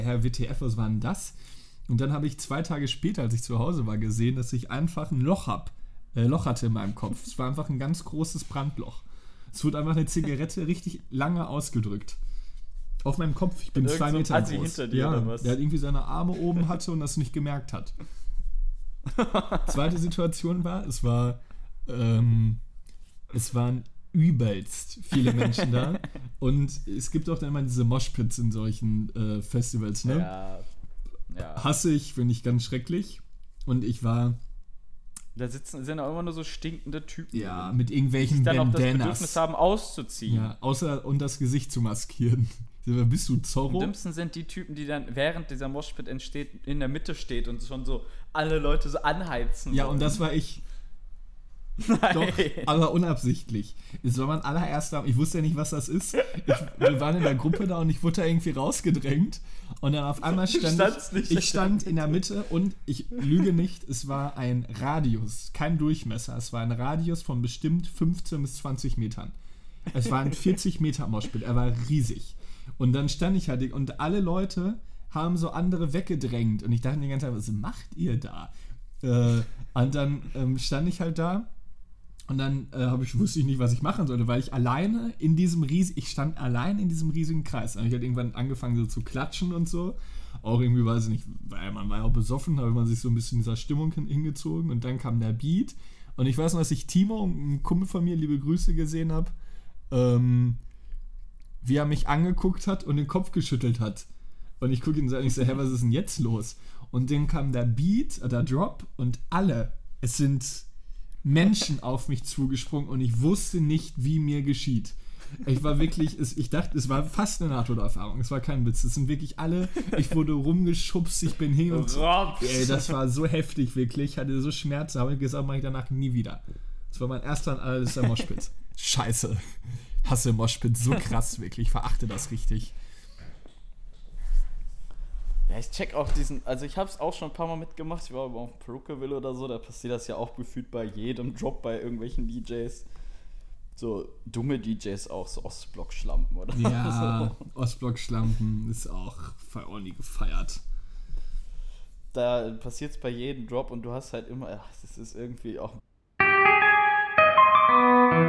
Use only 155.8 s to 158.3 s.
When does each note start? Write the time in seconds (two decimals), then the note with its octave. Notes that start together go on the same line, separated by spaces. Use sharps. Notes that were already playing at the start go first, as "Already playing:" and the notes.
156.20 G4
156.45 G#4
156.62 G#5
157.18 D#5
157.38 C6
157.55 D6
157.69 B3
158.11 E3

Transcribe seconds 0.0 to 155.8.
Herr WTF, was war denn das? Und dann habe ich zwei Tage später, als ich zu Hause war, gesehen, dass ich einfach ein Loch hab, äh, Loch hatte in meinem Kopf. Es war einfach ein ganz großes Brandloch. Es wurde einfach eine Zigarette richtig lange ausgedrückt. Auf meinem Kopf. Ich bin Irgend zwei Meter Assi groß. hinter dir, ja, oder was? Der hat irgendwie seine Arme oben hatte und das nicht gemerkt hat. Zweite Situation war, es war, ähm, es waren übelst viele Menschen da und es gibt auch dann immer diese Moshpits in solchen äh, Festivals, ne? Ja. Ja. Hasse ich, finde ich ganz schrecklich. Und ich war, Da sitzen sind auch immer nur so stinkende Typen. ja, mit irgendwelchen die dann auch das Bandanas. Bedürfnis haben, auszuziehen. Ja, außer und das Gesicht zu maskieren. Bist du Am Zorro? dümmsten sind die Typen, die dann während dieser Moshpit entsteht, in der Mitte steht und schon so alle Leute so anheizen. Ja, wollen. und das war ich. Nein. Doch, aber unabsichtlich. Es war mein allererster, ich wusste ja nicht, was das ist. Ich, wir waren in der Gruppe da und ich wurde da irgendwie rausgedrängt. Und dann auf einmal stand ich, ich stand in der Mitte und ich lüge nicht, es war ein Radius, kein Durchmesser. Es war ein Radius von bestimmt 15 bis 20 Metern. Es war ein 40 Meter Moshpit, er war riesig. Und dann stand ich halt und alle Leute haben so andere weggedrängt. Und ich dachte die ganze Zeit, was macht ihr da? Äh, und dann ähm, stand ich halt da Und dann äh, ich, wusste ich nicht, was ich machen sollte, weil ich alleine in diesem riesigen, ich stand allein in diesem riesigen Kreis. Habe ich halt irgendwann angefangen so zu klatschen und so. Auch irgendwie, weiß ich nicht, weil man war ja auch besoffen, habe man sich so ein bisschen in dieser Stimmung hin- hingezogen und dann kam der Beat. Und ich weiß noch, dass ich Timo, einen Kumpel von mir, liebe Grüße gesehen habe, ähm, wie er mich angeguckt hat und den Kopf geschüttelt hat. Und ich gucke ihn so an, ich so, hä, was ist denn jetzt los? Und dann kam der Beat, äh, der Drop und alle, es sind Menschen auf mich zugesprungen und ich wusste nicht, wie mir geschieht. Ich war wirklich, es, ich dachte, es war fast eine Nahtoderfahrung. Es war kein Witz. Es sind wirklich alle, ich wurde rumgeschubst, ich bin hin und Rob. Ey, das war so heftig, wirklich. Ich hatte so Schmerzen, habe ich gesagt, mache ich danach nie wieder. Das war mein erster und allerletzter Moshpit. Scheiße. Hasse Moshpit so krass, wirklich. Verachte das richtig. Ja, ich check auch diesen, also ich habe es auch schon ein paar Mal mitgemacht. Ich war aber auf Perucaville oder so, da passiert das ja auch gefühlt bei jedem Drop bei irgendwelchen DJs. So dumme DJs auch, so Ostblock-Schlampen oder Ja, so. Ostblock-Schlampen ist auch auch nie gefeiert. Da passiert es bei jedem Drop und du hast halt immer, ach, das ist irgendwie auch ein